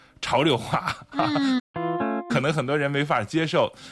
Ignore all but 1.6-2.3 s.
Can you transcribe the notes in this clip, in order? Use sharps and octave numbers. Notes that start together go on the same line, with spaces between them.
E3 F4
A3 C#4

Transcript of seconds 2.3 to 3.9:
可能很多人没法接受，